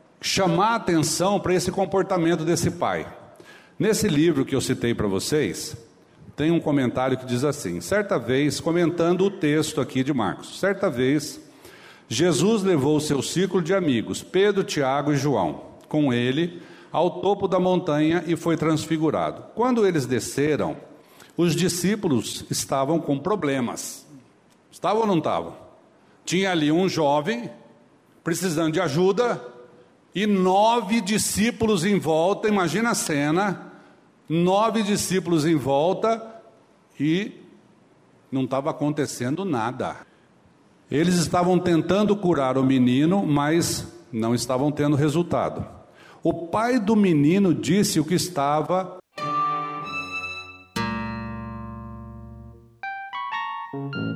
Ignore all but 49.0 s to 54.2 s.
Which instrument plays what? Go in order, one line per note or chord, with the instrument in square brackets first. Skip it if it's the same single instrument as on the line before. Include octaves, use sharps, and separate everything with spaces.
[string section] D3 D#3 G4 [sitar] D5
[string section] F#2 E6
[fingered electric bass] C#2 G3 A3 [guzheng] A#2
[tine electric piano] G5
B5 C#6
A5 A#5 C#6 A#6
C#3
A1 F#2 F6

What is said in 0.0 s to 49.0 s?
chamar atenção para esse comportamento desse pai. Nesse livro que eu citei para vocês, tem um comentário que diz assim: certa vez, comentando o texto aqui de Marcos, certa vez Jesus levou o seu círculo de amigos, Pedro, Tiago e João, com ele ao topo da montanha e foi transfigurado. Quando eles desceram, os discípulos estavam com problemas. Estavam ou não estavam? Tinha ali um jovem precisando de ajuda e nove discípulos em volta. Imagina a cena: nove discípulos em volta e não estava acontecendo nada. Eles estavam tentando curar o menino, mas não estavam tendo resultado. O pai do menino disse o que estava